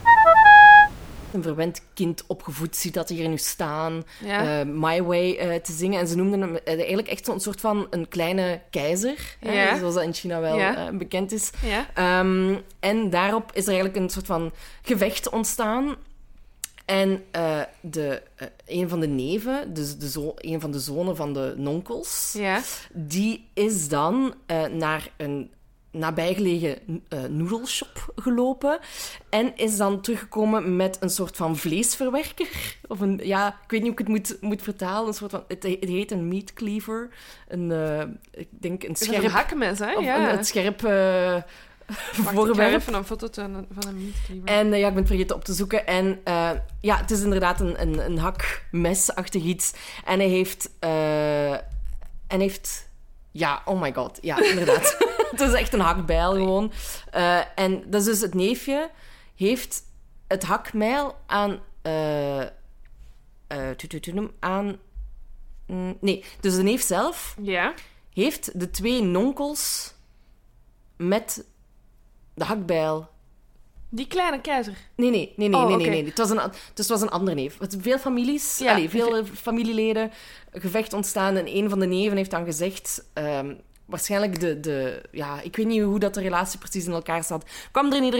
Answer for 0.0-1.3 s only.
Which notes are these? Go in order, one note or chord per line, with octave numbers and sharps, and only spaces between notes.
A#5
A5
E5
A5
G#5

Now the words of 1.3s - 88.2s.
een verwend kind opgevoed. Ziet dat hier nu staan. Ja. eh, My Way eh, te zingen. En ze noemden hem eigenlijk echt zo'n soort van een kleine keizer. hè, zoals dat in China wel Ja. bekend is. Ehm, en daarop is er eigenlijk een soort van gevecht ontstaan. En de, een van de neven, dus de zo, een van de zonen van de nonkels, Ja. die is dan naar een nabijgelegen eh noedelshop gelopen en is dan teruggekomen met een soort van vleesverwerker. Of een, ja, ik weet niet hoe ik het moet, moet vertalen. Een soort van, het, het heet een meat cleaver. Een, eh, ik denk een dat een scherp... hakmes, hè? Ja. een, het scherp ga voorwerp. even een foto van een meatcleaver. En ja, ik ben het vergeten op te zoeken. En ja, het is inderdaad een, een, een hakmesachtig iets. En hij heeft... eh, en heeft... Ja, oh my god. Ja, inderdaad. het is echt een hakbijl gewoon. Eh, en dat is dus het neefje heeft het hakmijl aan... eh, tututunum, aan... mm, nee, dus de neef zelf Ja. heeft de twee nonkels met de hakbijl Die kleine keizer. Nee, nee, nee, nee, Oh, nee, nee. Het was een, dus het was een ander neef. Het, veel families, Ja, allee, veel familieleden, gevecht ontstaan. En een van de neven heeft dan gezegd... ehm, waarschijnlijk de, de... Ja, ik weet niet hoe dat de relatie precies in elkaar zat. kwam er in ieder